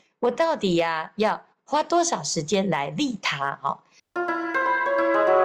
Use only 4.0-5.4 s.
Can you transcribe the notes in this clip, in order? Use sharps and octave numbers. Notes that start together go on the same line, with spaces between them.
F4
E4
C5
B5
C#5
E4
G#3
F#3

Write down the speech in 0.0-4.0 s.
我到底呀要花多少时间来利他哈